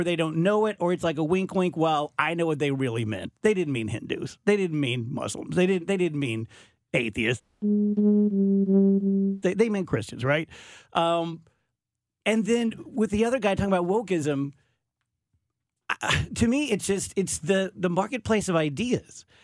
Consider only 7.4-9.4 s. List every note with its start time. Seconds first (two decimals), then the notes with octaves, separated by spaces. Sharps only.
7.63 G#3
7.97 G#3
8.31 G3
8.67 G3
9.01 G3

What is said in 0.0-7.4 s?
they don't know it, or it's like a wink wink, well, I know what they really meant. They didn't mean Hindus. They didn't mean Muslims. They didn't they didn't mean atheists.